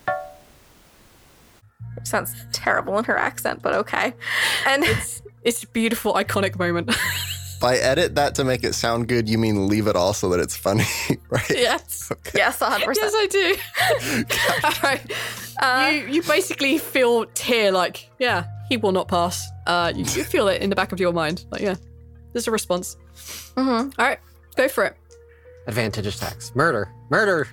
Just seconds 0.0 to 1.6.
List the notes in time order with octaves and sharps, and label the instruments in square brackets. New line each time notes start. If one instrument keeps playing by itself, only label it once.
[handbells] D5 E5 F#5 C#6 F6 A6